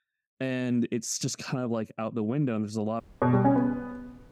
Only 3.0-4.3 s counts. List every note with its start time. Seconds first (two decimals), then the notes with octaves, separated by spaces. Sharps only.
3.22 B2
3.33 G3
3.44 C#4
3.56 B3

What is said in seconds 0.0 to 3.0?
And it's just kind of like out the window. And there's a lot